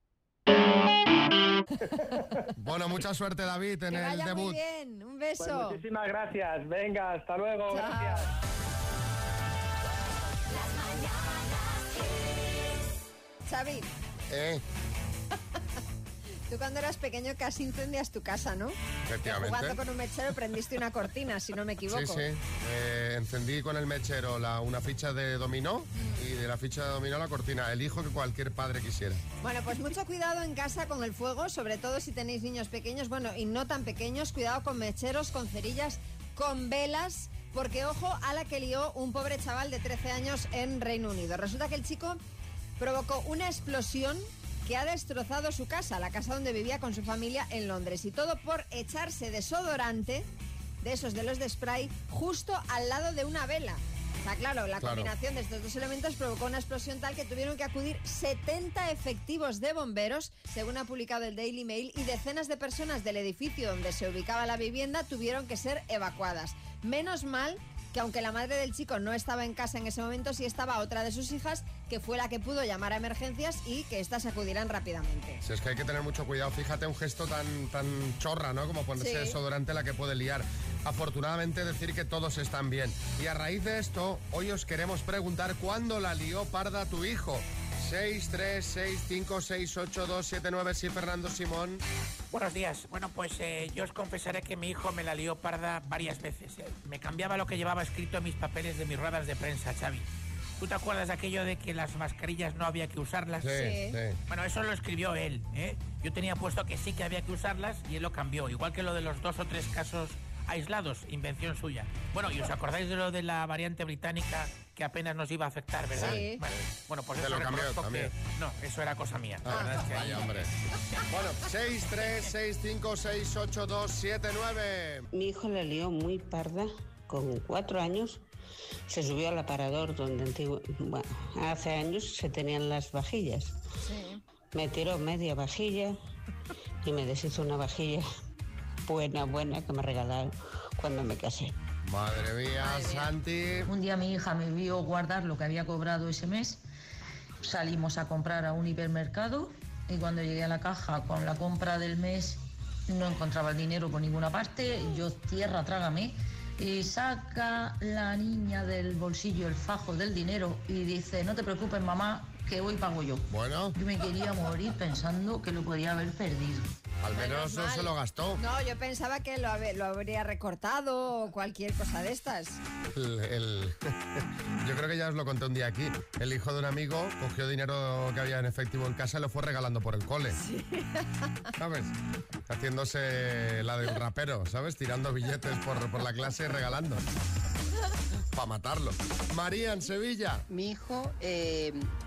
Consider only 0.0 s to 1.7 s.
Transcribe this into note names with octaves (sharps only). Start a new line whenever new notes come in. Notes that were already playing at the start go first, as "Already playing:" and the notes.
G2 G#3 C#4 D5
G#4
A#2 D3 E4
G3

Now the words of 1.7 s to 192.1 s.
Bueno, mucha suerte, David, en que el debut. muy bien. Un Pues beso. muchísimas gracias. Venga, hasta luego. Chao. Gracias. Xavi, Eh, tú cuando eras pequeño casi incendias tu casa, ¿no? Efectivamente. Jugando con un mechero prendiste una cortina, si no me equivoco. Sí, sí. Eh, encendí con el mechero la, una ficha de dominó y de la ficha de dominó la cortina. El hijo que cualquier padre quisiera. Bueno, pues mucho cuidado en casa con el fuego, sobre todo si tenéis niños pequeños, bueno, y no tan pequeños, cuidado con mecheros, con cerillas, con velas, porque ojo a la que lió un pobre chaval de 13 años en Reino Unido. Resulta que el chico provocó una explosión que ha destrozado su casa, la casa donde vivía con su familia en Londres, y todo por echarse desodorante de esos de los de spray justo al lado de una vela. O sea, claro, la Claro. combinación de estos dos elementos provocó una explosión tal que tuvieron que acudir 70 efectivos de bomberos, según ha publicado el Daily Mail, y decenas de personas del edificio donde se ubicaba la vivienda tuvieron que ser evacuadas. Menos mal que aunque la madre del chico no estaba en casa en ese momento, sí estaba otra de sus hijas, que fue la que pudo llamar a emergencias y que éstas acudirán rápidamente. Si es que hay que tener mucho cuidado, fíjate un gesto tan, tan chorra, ¿no? Como ponerse Sí. desodorante la que puede liar. Afortunadamente decir que todos están bien. Y a raíz de esto, hoy os queremos preguntar cuándo la lió parda tu hijo. 6, 3, 6, 5, 6, 8, 2, 7, 9, sí, Fernando Simón. Buenos días. Bueno, pues eh, yo os confesaré que mi hijo me la lió parda varias veces. eh. Me cambiaba lo que llevaba escrito en mis papeles de mis ruedas de prensa, Xavi. ¿Tú te acuerdas de aquello de que las mascarillas no había que usarlas? Sí, Sí. sí. Bueno, eso lo escribió él. ¿eh? Yo tenía puesto que sí que había que usarlas y él lo cambió. Igual que lo de los dos o tres casos aislados, invención suya. Bueno, y os acordáis de lo de la variante británica que apenas nos iba a afectar, ¿verdad? Sí. Bueno, bueno, pues Te eso lo cambió también. que- No, eso era cosa mía. La Ah, verdad es que ahí- vaya, hombre. Bueno, 6, 3, 6, 5, 6, 8, 2, 7, 9. Mi hijo la lió muy parda, con cuatro años. Se subió al aparador donde antigu- bueno, hace años se tenían las vajillas. Sí. Me tiró media vajilla y me deshizo una vajilla buena, buena que me regalaron cuando me casé. Madre mía, Santi. Un día mi hija me vio guardar lo que había cobrado ese mes. Salimos a comprar a un hipermercado y cuando llegué a la caja con la compra del mes no encontraba el dinero por ninguna parte. Yo, tierra, trágame. Y saca la niña del bolsillo el fajo del dinero y dice, no te preocupes mamá, que hoy pago yo. Bueno, Yo me quería morir pensando que lo podía haber perdido. al menos no se lo gastó. No, yo pensaba que lo, habe- lo habría recortado o cualquier cosa de estas. El- el- Yo creo que ya os lo conté un día aquí. El hijo de un amigo cogió dinero que había en efectivo en casa y lo fue regalando por el cole. ¿Sabes? Haciéndose la del rapero, ¿sabes? Tirando billetes por, por la clase y regalando. Para matarlo. María, en Sevilla. Mi hijo eh,